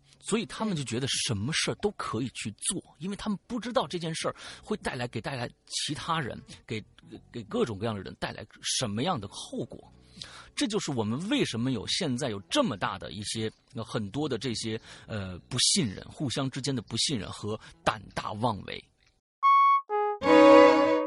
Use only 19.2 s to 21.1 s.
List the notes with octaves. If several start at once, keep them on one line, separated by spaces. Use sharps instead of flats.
C#6
G#4
C#4 D#4 B4 C#5